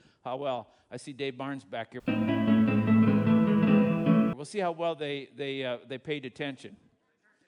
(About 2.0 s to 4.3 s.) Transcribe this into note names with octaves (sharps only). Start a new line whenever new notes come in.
A2 C4 D#4
A2 C#4 E4
A2 A3 C#4
A2 G#3 C4
A2 A3
A3
E3 G#3 C4
E3 A3
E3 G#3
A3
E3 G#3 C4
E3
E3 A3 C#4